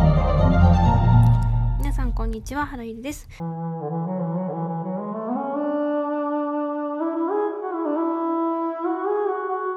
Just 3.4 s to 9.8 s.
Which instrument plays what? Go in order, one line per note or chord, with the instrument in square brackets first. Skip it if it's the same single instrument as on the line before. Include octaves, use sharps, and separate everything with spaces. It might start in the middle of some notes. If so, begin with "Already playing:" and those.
Already playing: [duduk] E3
D3
E3
F#3
E3
F#3
D3
E3
E3
F#3
G#3
A3
B3
C#4
D4
E4
E4
G#4
F#4
E4
D4
E4
F#4
G#4
F#4
F#4